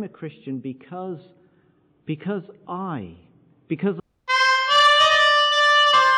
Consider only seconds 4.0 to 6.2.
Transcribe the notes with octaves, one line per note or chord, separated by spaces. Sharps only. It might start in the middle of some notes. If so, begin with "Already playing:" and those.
C5
D5
D#5
D5
D5
D5
C5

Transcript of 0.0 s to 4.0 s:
a Christian because, because I, because